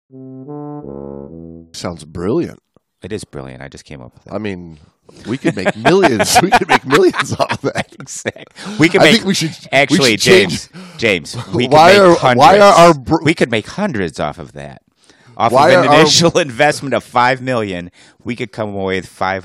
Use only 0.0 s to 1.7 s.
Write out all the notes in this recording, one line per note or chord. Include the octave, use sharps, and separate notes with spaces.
C3
D3
C#2
E2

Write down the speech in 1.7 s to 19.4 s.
sounds brilliant. It is brilliant. I just came up with it. I mean, we could make millions. we could make millions off of that. Exactly. We could I make. think we should- we actually, should change- James. James, we could Why make are- hundreds. why are our br- we could make hundreds off of that. Off Why of an our- initial investment of five million, we could come away with five